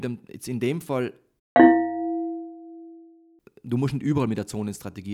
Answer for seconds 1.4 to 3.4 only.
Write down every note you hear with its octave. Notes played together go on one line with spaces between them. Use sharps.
E4 F5